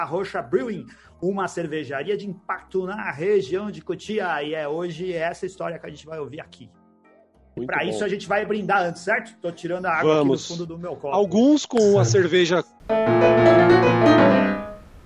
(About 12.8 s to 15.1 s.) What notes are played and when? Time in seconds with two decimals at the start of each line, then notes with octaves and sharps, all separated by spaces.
12.89 A3
13.06 A#2
13.21 A3 B4
13.37 A#2
13.46 E4
13.54 F3 F4
13.69 A#2 F#4
13.83 B4
13.86 A#2
14.01 A3 D#4
14.18 G2 C#4
14.30 C4
14.34 G#3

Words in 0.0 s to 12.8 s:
Roxa Brewing, uma cervejaria de impacto na região de Cotia. E é hoje essa história que a gente vai ouvir aqui. Para isso a gente vai brindar antes, certo? Tô tirando a água Vamos. aqui do fundo do meu copo. Alguns com a cerveja